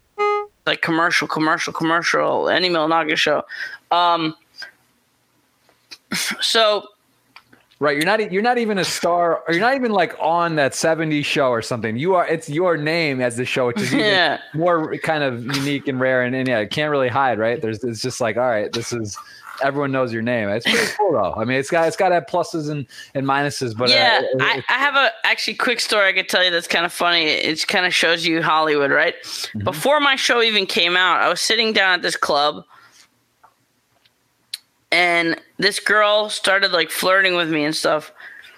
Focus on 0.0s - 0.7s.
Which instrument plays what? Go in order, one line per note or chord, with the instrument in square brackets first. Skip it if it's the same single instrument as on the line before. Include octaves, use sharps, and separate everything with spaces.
[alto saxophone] G#4